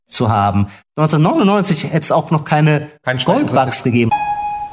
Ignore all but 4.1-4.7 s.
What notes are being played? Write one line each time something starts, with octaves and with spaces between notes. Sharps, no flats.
G#5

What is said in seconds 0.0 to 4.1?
zu haben. 1999 hätte es auch noch keine Kein Goldbugs gegeben.